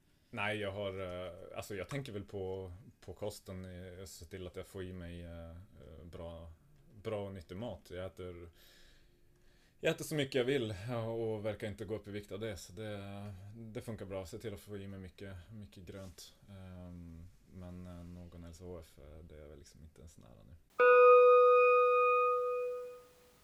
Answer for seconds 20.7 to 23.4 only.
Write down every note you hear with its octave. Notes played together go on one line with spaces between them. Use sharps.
B4 D#6